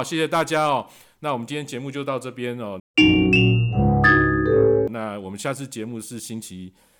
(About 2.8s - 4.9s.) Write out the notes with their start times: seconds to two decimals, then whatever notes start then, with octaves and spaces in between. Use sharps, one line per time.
2.98 A#1 F2 F#3 C#4 D#4 F#4 D7 F7
3.33 A#2 E7 F7
3.73 C#2 G#2 F#5
4.04 D4 D#4 F#4 D#6 G#6 A6
4.46 A2 C#4 G4 A4 B4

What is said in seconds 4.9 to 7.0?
那我们下次节目是星期